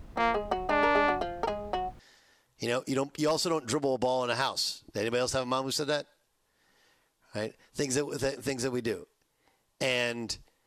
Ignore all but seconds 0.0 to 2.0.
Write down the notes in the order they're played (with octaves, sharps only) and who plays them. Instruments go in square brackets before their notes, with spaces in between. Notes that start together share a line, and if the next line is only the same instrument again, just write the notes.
[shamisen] F3 F4 [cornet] A#3
[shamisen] G#3 G#4
F#3 F#4
[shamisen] G#3 G#4 [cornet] D4
[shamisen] A#4
G#3 G#4
F#3 F#4
F3 F4
A#4
G#3 G#4
F#3 F#4